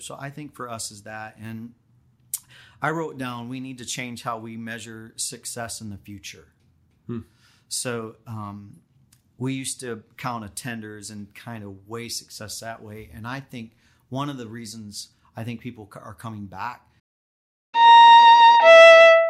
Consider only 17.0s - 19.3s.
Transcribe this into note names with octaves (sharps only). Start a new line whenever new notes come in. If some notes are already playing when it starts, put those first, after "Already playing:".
A#5
E5